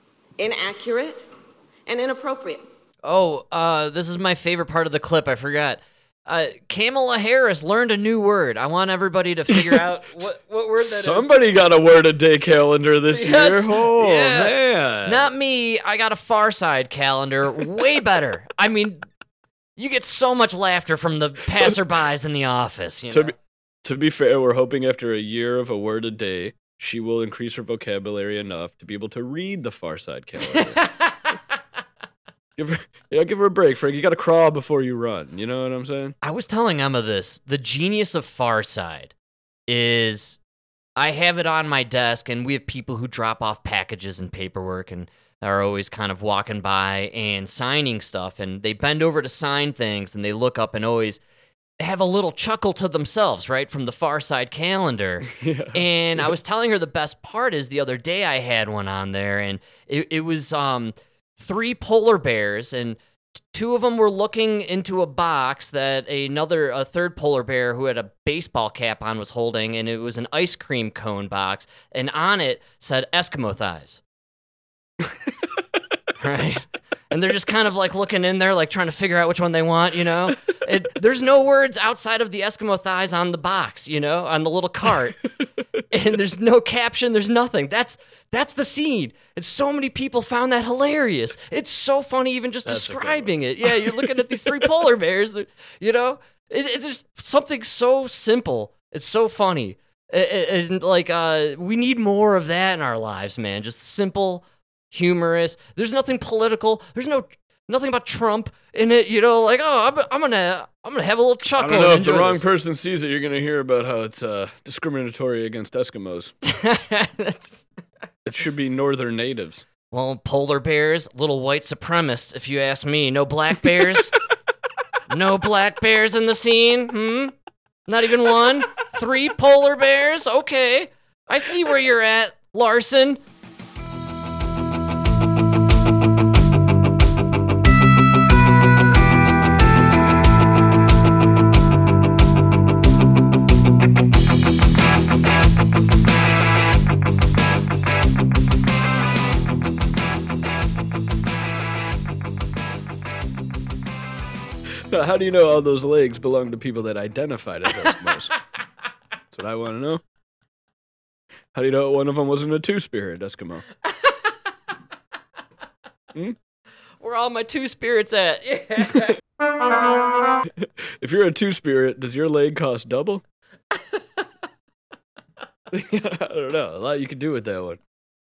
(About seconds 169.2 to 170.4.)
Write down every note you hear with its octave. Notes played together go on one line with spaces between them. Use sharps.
D4
B3
A#3
B3
B3
C4